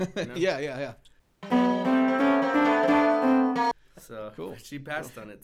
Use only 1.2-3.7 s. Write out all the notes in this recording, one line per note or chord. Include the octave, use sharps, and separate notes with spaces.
G3
F#3 G#3 B3
G3 A3 C4
C4
A3 B3 C#4
A#3 C4
D4
A3 B3
C4
A3 B3 D4
C4
A#3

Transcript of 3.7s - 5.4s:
So Cool. she passed on it.